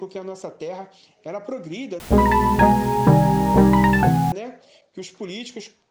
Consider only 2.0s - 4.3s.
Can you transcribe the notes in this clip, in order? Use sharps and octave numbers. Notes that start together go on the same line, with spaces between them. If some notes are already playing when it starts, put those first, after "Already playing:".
C2 B2 G#3
B5
A#5
A5 B5
C2 B2 G#3 G#5 A#5
C2 C3 D#3 G3
C2 C3 D#3 G3
B5
A#5
A5
D2 C3 E3 F#5 G#5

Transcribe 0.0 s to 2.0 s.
com que a nossa terra ela progrida,